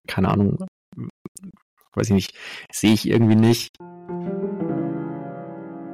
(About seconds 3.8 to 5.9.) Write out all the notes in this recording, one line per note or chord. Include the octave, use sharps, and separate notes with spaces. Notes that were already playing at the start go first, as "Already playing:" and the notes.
Already playing: F3
F3
G3
G#3
E3
C#3
E3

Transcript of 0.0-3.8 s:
keine Ahnung, weiß ich nicht, sehe ich irgendwie nicht.